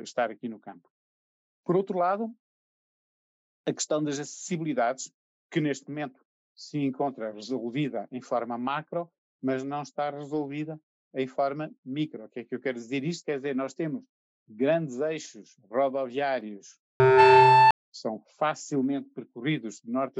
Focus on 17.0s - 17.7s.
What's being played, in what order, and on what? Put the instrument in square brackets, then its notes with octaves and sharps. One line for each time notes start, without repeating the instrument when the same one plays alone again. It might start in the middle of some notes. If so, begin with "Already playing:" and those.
Already playing: [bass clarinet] C3
[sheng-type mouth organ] A5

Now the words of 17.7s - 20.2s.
que são facilmente percorridos de norte